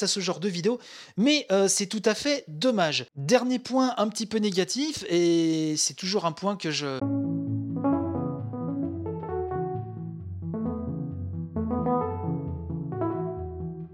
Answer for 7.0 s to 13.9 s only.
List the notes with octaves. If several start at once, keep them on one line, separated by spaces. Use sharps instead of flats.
A2 C#4
E3
A2
E3
B3
C#4
F#2 E4
C#3 E3 B3
A2
B3
E3
C#4
F#2 E4
E3 A4
A4
E2 F#4
C#3 E3 F#4
A2
E3
F#2
E3
A3
E2 B3
C#3 E3
F#2
E3
E2 A3
B3
E3
B3
F#2 A4
C#3 E3
E2
C#3 E3
A2 F#4
E4
E3 F#4
E2
E3